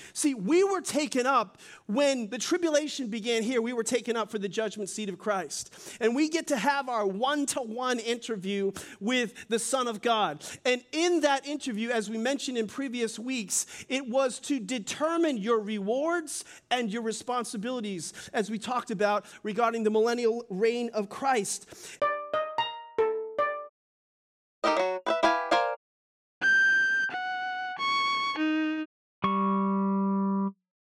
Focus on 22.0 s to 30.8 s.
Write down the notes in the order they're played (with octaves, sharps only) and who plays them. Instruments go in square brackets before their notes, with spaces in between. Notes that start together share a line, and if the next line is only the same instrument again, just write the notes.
[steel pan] D5
D#5
A#5
A4
D5
[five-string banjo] D#4 G4 A4 A#4 D#5
F#3 F#4
B4 C5 E5
E4 G4 B4 F5 G#5
A#4 C5 D5 F5 G#5
[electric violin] G6
F#5
C#6
D#4
[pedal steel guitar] G3 C#6